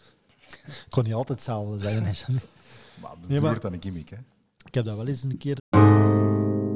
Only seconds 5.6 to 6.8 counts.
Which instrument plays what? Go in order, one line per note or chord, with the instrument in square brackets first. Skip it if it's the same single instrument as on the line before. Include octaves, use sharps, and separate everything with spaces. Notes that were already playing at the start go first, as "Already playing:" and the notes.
[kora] G#2 C3 A3 D#5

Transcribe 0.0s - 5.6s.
Ik kon niet altijd hetzelfde zeggen. Maar dat Nee, wordt dan een gimmick, hè. Ik heb dat wel eens een keer...